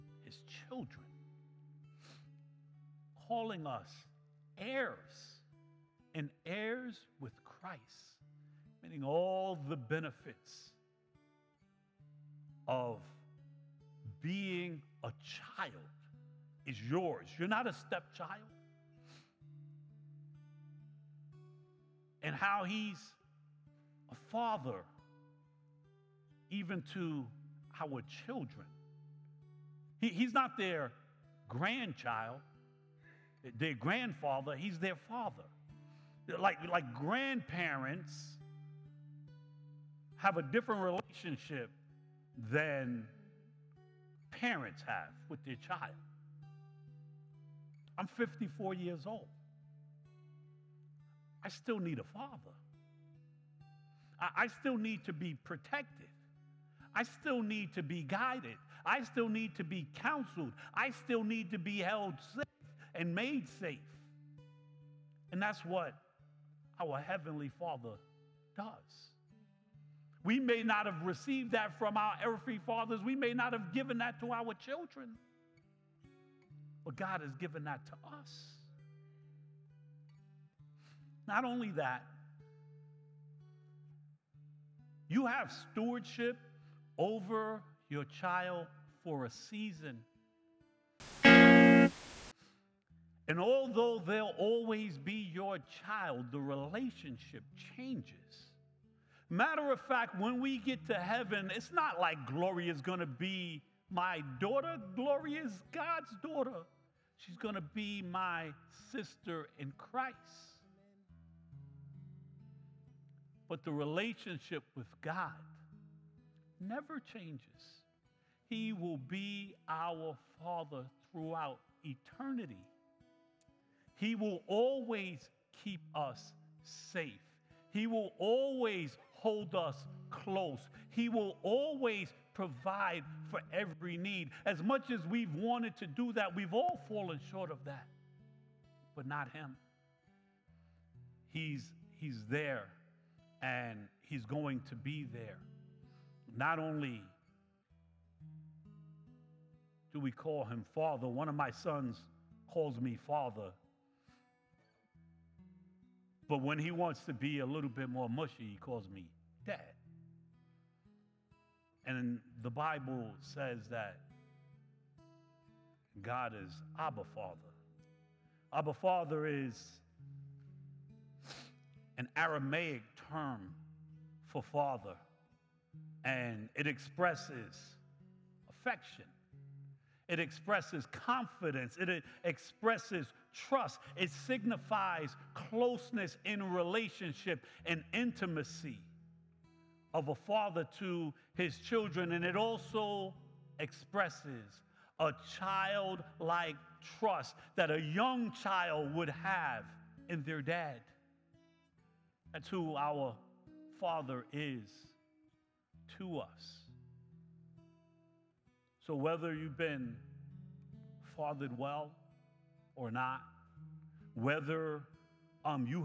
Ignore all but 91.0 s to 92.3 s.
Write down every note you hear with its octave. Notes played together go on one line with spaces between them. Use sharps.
F3 A#3 C#4